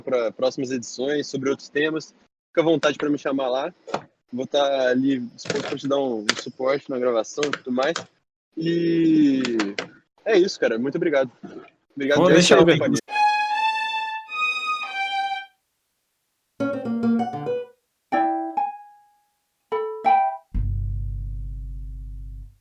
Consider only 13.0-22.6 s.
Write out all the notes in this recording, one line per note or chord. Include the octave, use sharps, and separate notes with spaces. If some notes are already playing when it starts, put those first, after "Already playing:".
G#5
A5
D#6
G5
C#4
C4
A#3
A#3
F#5
D3
B4
E4 D5 G5
G#5
A4 B5
E5 G5 A#5 B5
G1 C3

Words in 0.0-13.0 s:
para próximas edições sobre outros temas. Fica à vontade para me chamar lá. Vou estar ali disposto para te dar um, um suporte na gravação e tudo mais. E é isso, cara. Muito obrigado. Obrigado Vou deixar os